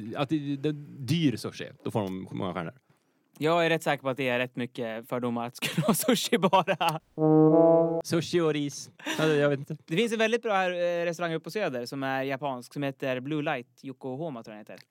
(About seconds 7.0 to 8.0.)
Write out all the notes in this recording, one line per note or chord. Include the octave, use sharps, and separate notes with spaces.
D#3
E3